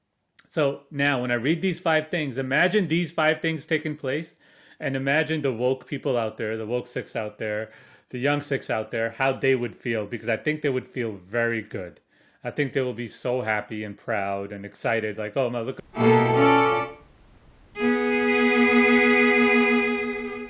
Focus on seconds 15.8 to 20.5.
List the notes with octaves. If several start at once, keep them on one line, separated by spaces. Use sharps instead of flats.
B2 A#3 E4 G4 A4
C#4 F4 A4 D5
B3 G#4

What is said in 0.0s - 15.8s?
So now when I read these five things, imagine these five things taking place and imagine the woke people out there, the woke Sikhs out there, the young Sikhs out there, how they would feel, because I think they would feel very good. I think they will be so happy and proud and excited, like, oh, my, look